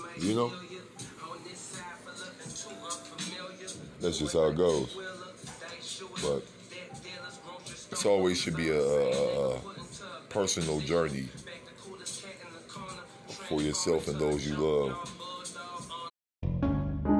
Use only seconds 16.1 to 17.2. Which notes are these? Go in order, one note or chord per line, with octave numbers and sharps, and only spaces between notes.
F1
G1 D2 C#4
G#3 D4